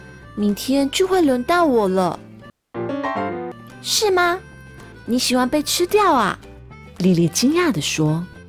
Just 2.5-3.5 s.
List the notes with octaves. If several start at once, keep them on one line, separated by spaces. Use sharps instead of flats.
A#2 F3 G4
C#4 D4
E5 G5 A5 C6 C#6 A#6
G2 A4 C5 F5 C7
F3 B3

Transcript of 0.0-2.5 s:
明天就会轮到我了，